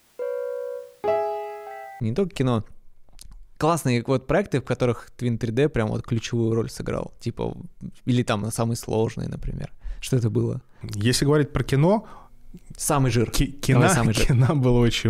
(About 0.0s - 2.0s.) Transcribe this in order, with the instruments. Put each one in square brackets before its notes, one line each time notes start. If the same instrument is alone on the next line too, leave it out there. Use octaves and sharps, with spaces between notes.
[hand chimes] B4 C#5
[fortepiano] G#4 E5 [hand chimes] G#5
[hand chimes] G5 B6